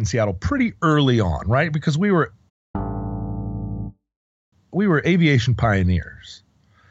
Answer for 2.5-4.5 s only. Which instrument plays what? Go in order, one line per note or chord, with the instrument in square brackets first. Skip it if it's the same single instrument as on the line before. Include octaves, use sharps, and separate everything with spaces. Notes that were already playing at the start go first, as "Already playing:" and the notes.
[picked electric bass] A1 G2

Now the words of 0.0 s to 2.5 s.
Seattle pretty early on, right? Because we were